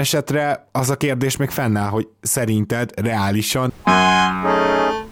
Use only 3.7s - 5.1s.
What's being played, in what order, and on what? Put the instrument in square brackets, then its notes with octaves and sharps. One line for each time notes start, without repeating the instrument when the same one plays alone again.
[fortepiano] F#2 [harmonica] F#5 G#5 C6
[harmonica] A3 [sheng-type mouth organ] C#4 D#4 G#4